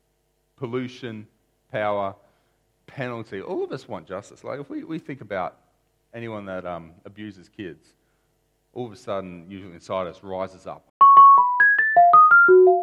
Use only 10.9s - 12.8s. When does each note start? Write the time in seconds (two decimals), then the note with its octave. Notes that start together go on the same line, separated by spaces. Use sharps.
11.01 C#6
11.17 C#6
11.38 B5
11.60 G#6
11.79 A6
11.97 F5
12.13 D#6
12.31 F6
12.48 F#4
12.67 F5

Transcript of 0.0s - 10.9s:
pollution, power, penalty. All of us want justice. Like if we, we think about anyone that um, abuses kids, all of a sudden, usually inside us rises up.